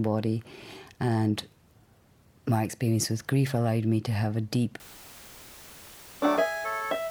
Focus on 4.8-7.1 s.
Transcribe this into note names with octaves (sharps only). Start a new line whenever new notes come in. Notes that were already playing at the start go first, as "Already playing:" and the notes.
F#3 A3 D4 F#5 D6
G#4 E5 G#5
A4 C#5
E5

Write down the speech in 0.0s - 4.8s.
body, and my experience with grief allowed me to have a deep